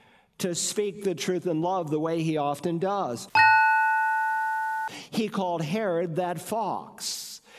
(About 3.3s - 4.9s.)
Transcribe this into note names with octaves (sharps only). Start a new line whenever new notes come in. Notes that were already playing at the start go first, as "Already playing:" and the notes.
A5 F#6 A#6